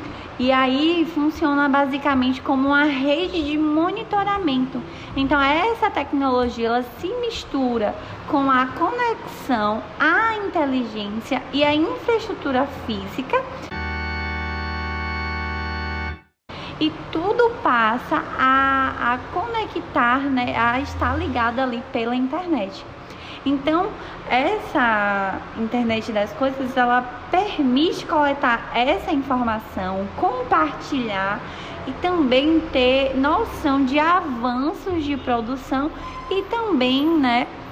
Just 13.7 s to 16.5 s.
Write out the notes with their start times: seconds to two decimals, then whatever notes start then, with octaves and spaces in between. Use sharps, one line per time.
13.71 D#2 G3 F#4 A5 C#6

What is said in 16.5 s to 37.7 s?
e tudo passa a, a conectar, né, a estar ligado ali pela internet. Então, essa internet das coisas, ela permite coletar essa informação, compartilhar e também ter noção de avanços de produção e também, né,